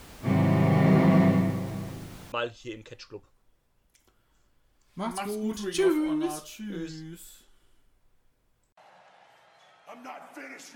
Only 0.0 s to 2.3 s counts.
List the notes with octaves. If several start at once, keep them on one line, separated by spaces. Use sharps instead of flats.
G#2 C3 D#3 E3 F#3 G3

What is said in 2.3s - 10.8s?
Mal hier im Catch Club. Macht's, Macht's gut. gut. Tschüss. Tschüss. I'm not finished